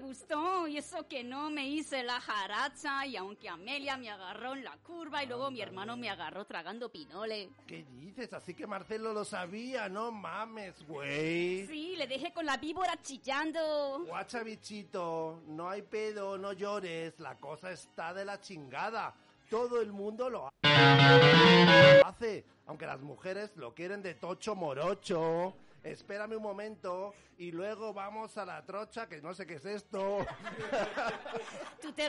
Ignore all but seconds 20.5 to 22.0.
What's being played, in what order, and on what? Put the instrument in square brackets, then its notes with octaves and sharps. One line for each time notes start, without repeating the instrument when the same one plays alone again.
[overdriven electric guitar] D3
[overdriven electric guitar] C#3 [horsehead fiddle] A#4
[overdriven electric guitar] C#3
[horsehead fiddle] B4
[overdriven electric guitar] D3
[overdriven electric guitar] E3 [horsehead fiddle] A#4
[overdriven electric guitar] F3
[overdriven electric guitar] E3 [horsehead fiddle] C#5
[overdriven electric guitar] D3